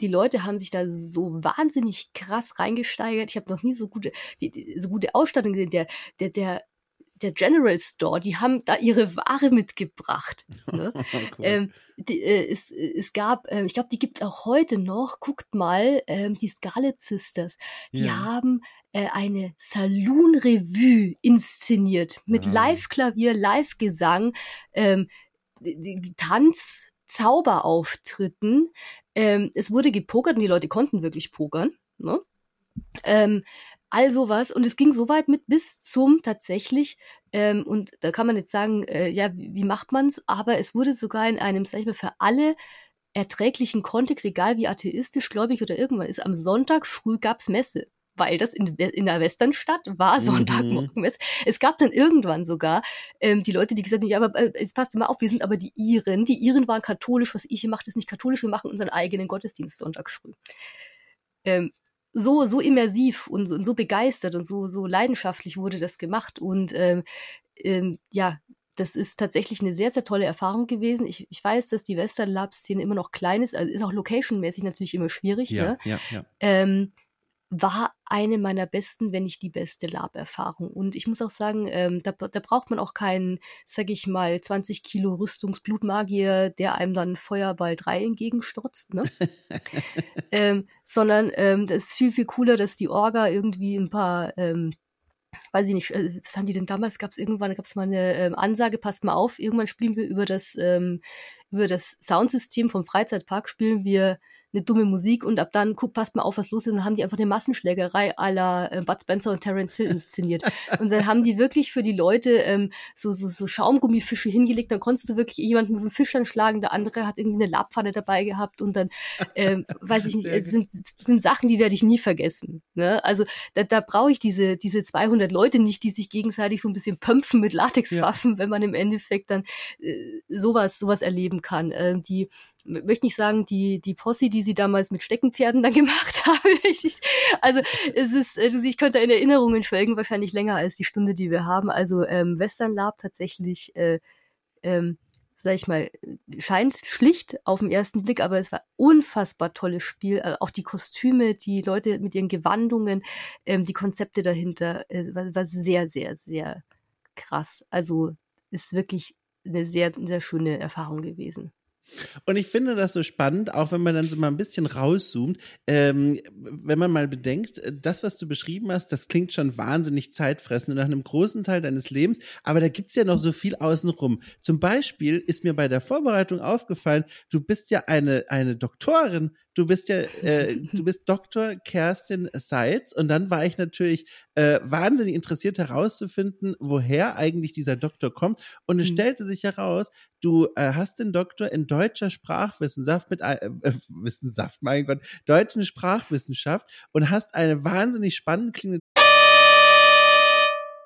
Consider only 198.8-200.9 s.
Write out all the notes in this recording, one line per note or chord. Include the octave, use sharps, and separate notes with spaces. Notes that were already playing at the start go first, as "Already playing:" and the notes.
D5 D#5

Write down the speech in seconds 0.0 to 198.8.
die Leute haben sich da so wahnsinnig krass reingesteigert. Ich habe noch nie so gute, die, die, so gute Ausstattung gesehen. Der, der, der der General Store, die haben da ihre Ware mitgebracht. Ne? cool. ähm, die, äh, es, es gab, äh, ich glaube, die gibt's auch heute noch. Guckt mal, ähm, die Scarlet Sisters. Die ja. haben äh, eine Saloon Revue inszeniert mit ah. Live-Klavier, Live-Gesang, ähm, Tanz, Zauberauftritten. Ähm, es wurde gepokert und die Leute konnten wirklich pokern. Ne? Ähm, all sowas. Und es ging so weit mit bis zum tatsächlich, ähm, und da kann man jetzt sagen, äh, ja, wie, wie macht man's? Aber es wurde sogar in einem, sag ich mal, für alle erträglichen Kontext, egal wie atheistisch, gläubig oder irgendwann ist, am Sonntag früh gab's Messe weil das in, in der Westernstadt war, Sonntagmorgen. Mhm. Es gab dann irgendwann sogar ähm, die Leute, die gesagt haben, ja, aber äh, jetzt passt immer auf, wir sind aber die Iren. Die Iren waren katholisch, was ich hier mache, ist nicht katholisch, wir machen unseren eigenen Gottesdienst Sonntag früh. Ähm, so, so immersiv und so, und so begeistert und so, so leidenschaftlich wurde das gemacht. Und ähm, ähm, ja, das ist tatsächlich eine sehr, sehr tolle Erfahrung gewesen. Ich, ich weiß, dass die Western Lab-Szene immer noch klein ist, also ist auch locationmäßig natürlich immer schwierig. Ja, ne? ja, ja. Ähm, war eine meiner besten, wenn nicht die beste Lab-Erfahrung. Und ich muss auch sagen, ähm, da, da braucht man auch keinen, sag ich mal, 20 Kilo Rüstungsblutmagier, der einem dann Feuerball 3 entgegenstürzt, ne? ähm, sondern ähm, das ist viel, viel cooler, dass die Orga irgendwie ein paar ähm, weiß ich nicht, äh, das haben die denn damals, gab es irgendwann, gab es mal eine ähm, Ansage, passt mal auf, irgendwann spielen wir über das, ähm, über das Soundsystem vom Freizeitpark, spielen wir eine dumme Musik und ab dann, guck, passt mal auf, was los ist. Und dann haben die einfach eine Massenschlägerei aller äh, Bud Spencer und Terence Hill inszeniert. und dann haben die wirklich für die Leute ähm, so, so, so Schaumgummifische hingelegt. Dann konntest du wirklich jemanden mit einem Fisch anschlagen. Der andere hat irgendwie eine Labpfanne dabei gehabt und dann, ähm, weiß ich nicht, äh, sind, sind Sachen, die werde ich nie vergessen. Ne? Also da, da brauche ich diese, diese 200 Leute nicht, die sich gegenseitig so ein bisschen pömpfen mit Latexwaffen, ja. wenn man im Endeffekt dann äh, sowas, sowas erleben kann. Ähm, die möchte nicht sagen, die, die Posse, die sie damals mit Steckenpferden dann gemacht haben. also es ist, also ich könnte in Erinnerungen schwelgen, wahrscheinlich länger als die Stunde, die wir haben. Also ähm, Western Lab tatsächlich, äh, ähm, sag ich mal, scheint schlicht auf den ersten Blick, aber es war unfassbar tolles Spiel. Also auch die Kostüme, die Leute mit ihren Gewandungen, ähm, die Konzepte dahinter, äh, war, war sehr, sehr, sehr krass. Also ist wirklich eine sehr, sehr schöne Erfahrung gewesen. Und ich finde das so spannend, auch wenn man dann so mal ein bisschen rauszoomt, ähm, wenn man mal bedenkt, das, was du beschrieben hast, das klingt schon wahnsinnig zeitfressend nach einem großen Teil deines Lebens, aber da gibt's ja noch so viel außenrum. Zum Beispiel ist mir bei der Vorbereitung aufgefallen, du bist ja eine, eine Doktorin du bist ja, äh, du bist Dr. Kerstin Seitz und dann war ich natürlich äh, wahnsinnig interessiert herauszufinden, woher eigentlich dieser Doktor kommt. Und es mhm. stellte sich heraus, du äh, hast den Doktor in deutscher Sprachwissenschaft mit äh, äh, Wissenschaft, mein Gott, deutschen Sprachwissenschaft und hast eine wahnsinnig spannend klingende